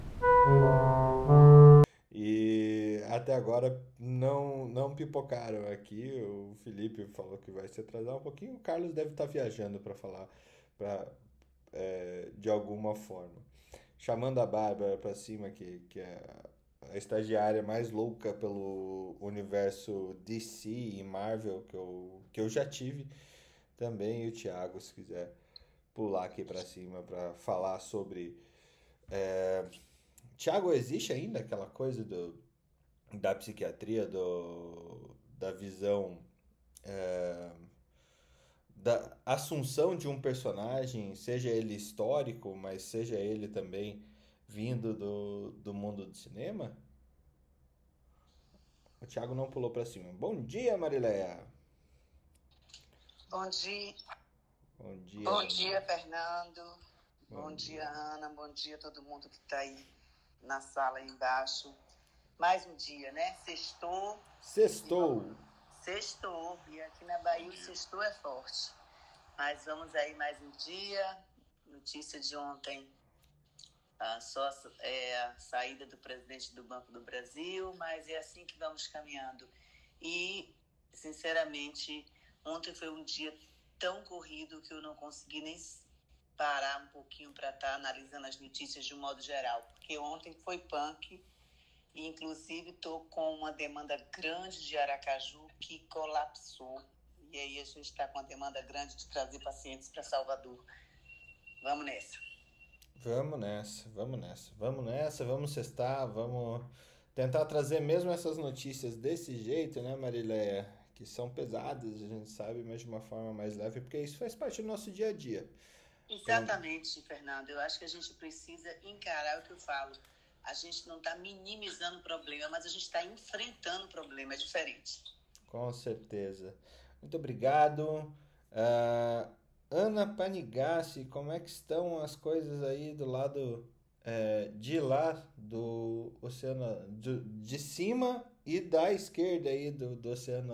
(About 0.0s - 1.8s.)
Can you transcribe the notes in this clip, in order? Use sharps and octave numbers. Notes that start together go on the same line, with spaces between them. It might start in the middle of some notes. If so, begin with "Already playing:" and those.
B4
C#3
C3
D3